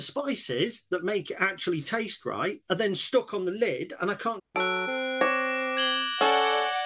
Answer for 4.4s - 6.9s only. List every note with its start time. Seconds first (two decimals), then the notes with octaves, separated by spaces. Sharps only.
4.56 F#3 A4 F#6 D7
4.87 C4
5.21 C#5 D6 A#6
5.77 G#6 F#7 G7
6.21 C#4 A4 D5 F#5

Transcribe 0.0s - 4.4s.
spices that make it actually taste right are then stuck on the lid, and I can't